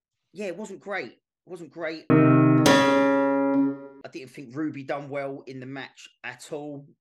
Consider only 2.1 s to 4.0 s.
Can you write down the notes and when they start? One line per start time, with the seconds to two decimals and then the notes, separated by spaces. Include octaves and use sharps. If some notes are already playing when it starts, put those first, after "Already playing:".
Already playing: C3 D#3
2.66 C#3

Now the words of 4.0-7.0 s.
I didn't think Ruby done well in the match at all.